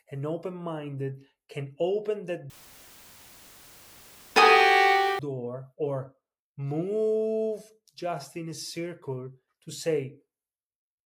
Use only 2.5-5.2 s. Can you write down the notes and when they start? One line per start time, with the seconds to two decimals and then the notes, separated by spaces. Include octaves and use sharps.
4.36 F#4 G4 A4 G#5 D#6